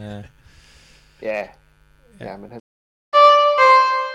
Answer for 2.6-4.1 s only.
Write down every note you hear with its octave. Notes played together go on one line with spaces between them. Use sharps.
D5
C5